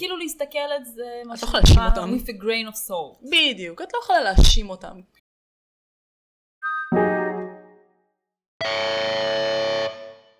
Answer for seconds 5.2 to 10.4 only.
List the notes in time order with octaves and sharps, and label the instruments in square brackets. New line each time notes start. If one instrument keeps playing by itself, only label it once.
[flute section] D#6 G6
[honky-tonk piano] F#3 G#4 [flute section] D#4 G4 D#5
[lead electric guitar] C#5 E5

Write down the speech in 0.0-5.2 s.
כאילו להסתכל על זה, מה לא אותם. with a grain of salt. בדיוק, את לא יכולה להאשים אותם.